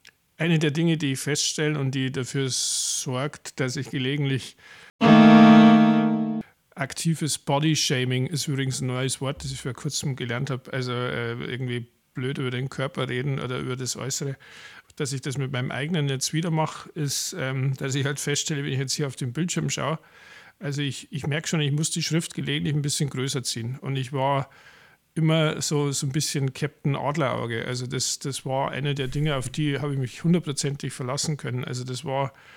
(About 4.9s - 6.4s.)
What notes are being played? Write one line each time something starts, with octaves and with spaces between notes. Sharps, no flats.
D#3 A3 A#3